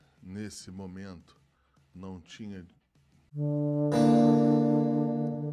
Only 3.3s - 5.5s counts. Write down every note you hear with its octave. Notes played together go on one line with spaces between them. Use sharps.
D3
E3 A#3 D4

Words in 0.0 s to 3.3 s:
nesse momento não tinha